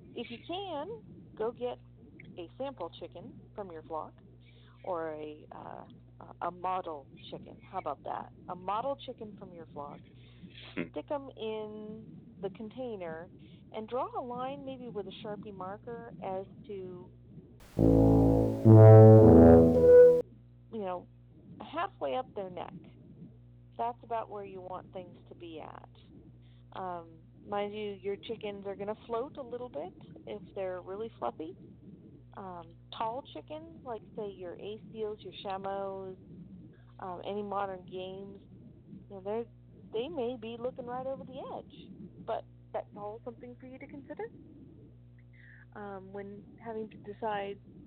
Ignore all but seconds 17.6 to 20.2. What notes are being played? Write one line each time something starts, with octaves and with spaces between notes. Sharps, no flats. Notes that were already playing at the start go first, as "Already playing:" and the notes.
A1
A2
E2
B4